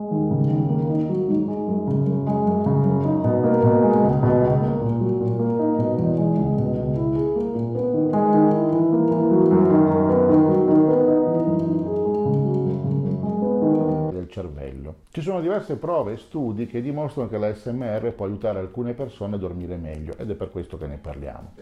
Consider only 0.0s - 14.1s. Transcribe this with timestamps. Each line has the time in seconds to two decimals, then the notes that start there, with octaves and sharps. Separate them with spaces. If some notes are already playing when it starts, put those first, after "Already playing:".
Already playing: G#3
0.11 D#2
0.31 C#3
0.50 D#2
0.69 A#3
0.89 D#4
1.09 F#3
1.28 G#2
1.48 G#3
1.67 F#2
1.87 C#3
2.07 F#2
2.27 G#3
2.46 F#2
2.66 C#3
2.85 F#2
3.05 D#4
3.24 B2
3.44 A#3
3.63 B2
3.83 G#3
4.03 C#2
4.23 B2
4.41 C#2
4.62 A#3
4.81 A#2
5.00 F#3
5.21 A#2
5.39 A#3
5.59 D#4
5.78 B2
5.98 E2
6.18 G#3
6.37 C#2
6.58 B2
6.77 C#2
6.96 E4
7.16 G#4
7.36 A#3
7.55 A#2
7.75 B3
7.94 D#3
8.13 G#3
8.34 D#3
8.53 E4
8.73 E3
8.93 A#3
9.11 E3
9.31 F#3
9.51 F#2
9.70 D#3
9.90 F#2
10.09 B3
10.29 D#3
10.48 F#3
10.68 D#3
10.88 B3
11.07 D#4
11.27 E3
11.46 F#2
11.66 D#4
11.86 G#4
12.05 G#3
12.25 C#3
12.45 F#3
12.64 F#2
12.84 C#3
13.03 F#2
13.23 G#3
13.42 B3
13.62 D#3
13.81 D#2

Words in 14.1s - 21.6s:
del cervello. Ci sono diverse prove e studi che dimostrano che la SMR può aiutare alcune persone a dormire meglio ed è per questo che ne parliamo.